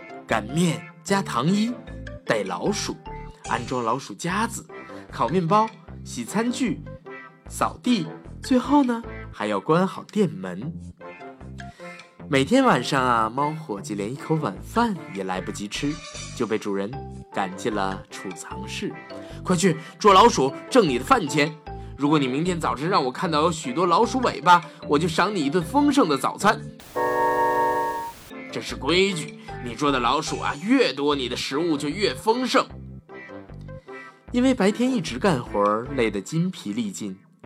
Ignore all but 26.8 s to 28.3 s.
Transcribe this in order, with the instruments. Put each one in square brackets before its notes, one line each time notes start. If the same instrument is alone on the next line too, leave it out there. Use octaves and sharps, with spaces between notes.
[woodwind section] B2 D3 C#5 A#5